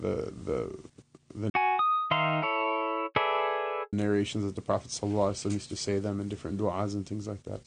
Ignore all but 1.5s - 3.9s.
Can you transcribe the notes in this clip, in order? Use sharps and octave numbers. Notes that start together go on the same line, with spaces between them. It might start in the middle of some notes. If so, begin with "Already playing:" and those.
F#4 G#5
D#6
D#3 D#4 E5 F5 C6
E4 A4 C#5
G#4 A4 B4 D5 E5